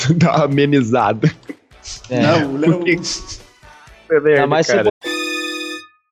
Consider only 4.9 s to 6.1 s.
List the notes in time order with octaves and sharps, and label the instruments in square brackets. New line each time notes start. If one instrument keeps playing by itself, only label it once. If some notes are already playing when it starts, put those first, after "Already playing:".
[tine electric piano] D#4 F4 B4 [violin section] D#6 A6